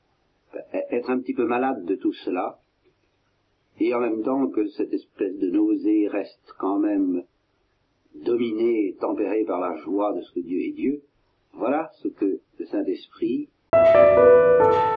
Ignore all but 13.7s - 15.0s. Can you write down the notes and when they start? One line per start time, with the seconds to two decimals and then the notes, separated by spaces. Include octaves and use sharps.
13.73 E5
13.95 D5
14.17 B4
14.60 A4